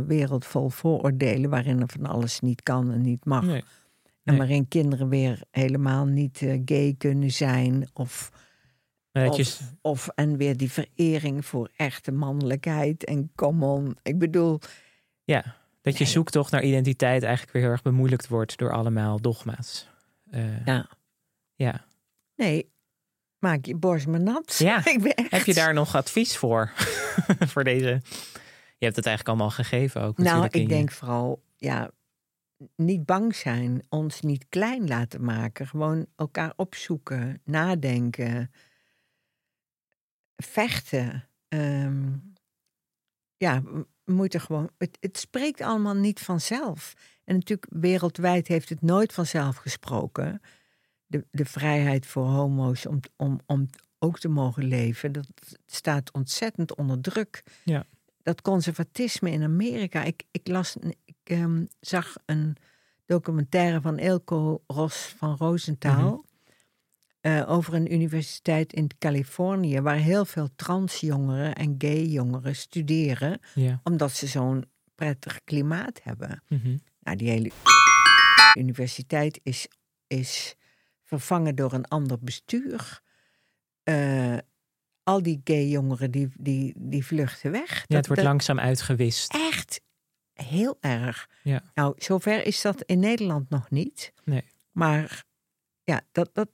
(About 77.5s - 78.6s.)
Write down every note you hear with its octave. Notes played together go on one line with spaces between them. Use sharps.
C#6 D6 E6 F#6 C#7 D#7
C7
G6 G#6 F#7
A#6
A5 E6 F#6 A6 B6 D7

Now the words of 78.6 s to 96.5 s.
universiteit is, is vervangen door een ander bestuur. Eh, al die gay jongeren die, die, die vluchten weg. Ja, Dat- het wordt dat- langzaam uitgewist. Echt heel erg. Ja. Nou, zover is dat in Nederland nog niet. Nee. Maar ja, dat, dat